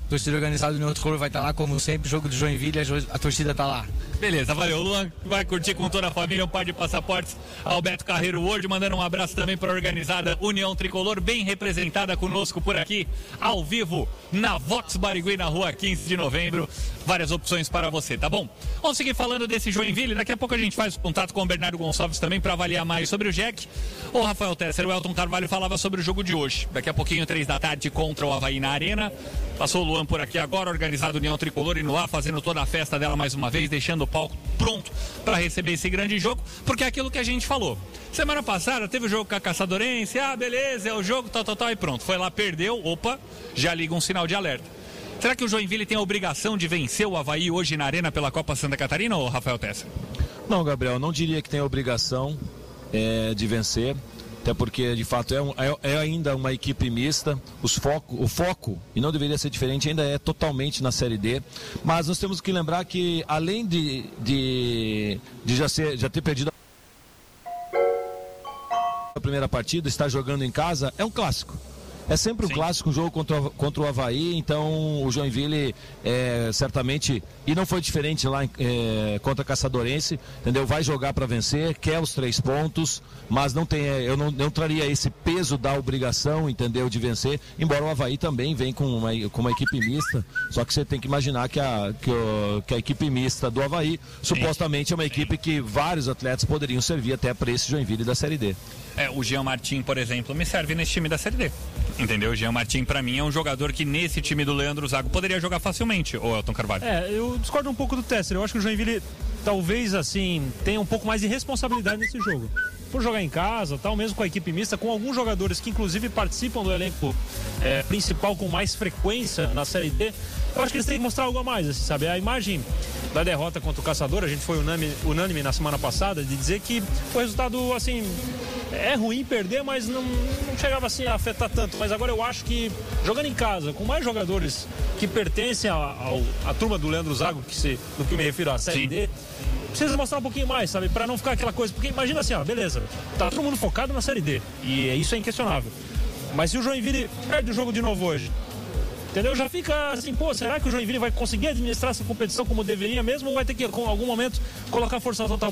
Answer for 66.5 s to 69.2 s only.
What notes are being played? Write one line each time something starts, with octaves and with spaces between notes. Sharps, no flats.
F5 B5
F#4 G4 A#4 C#5 F#5 G#5
G#5 C#6
F5 A#5 B5 C#6 D6